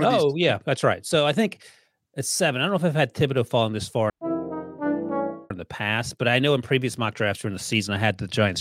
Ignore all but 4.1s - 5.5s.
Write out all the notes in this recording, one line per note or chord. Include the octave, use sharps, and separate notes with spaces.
F2 C3 D#3 E4
D#4
G2 E3 A3 D4
C#4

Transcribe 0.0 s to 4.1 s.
of oh, these. Oh yeah, that's right. So I think it's seven. I don't know if I've had Thibodeaux falling this far